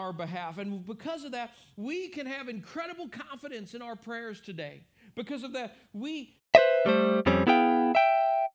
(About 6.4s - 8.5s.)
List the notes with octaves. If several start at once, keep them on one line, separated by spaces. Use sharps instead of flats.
B4 C5 D#5 E5
G3 A3 C5
F2 G3 C4 C#4
B3 E4 G#4 F5 G5
E5 G5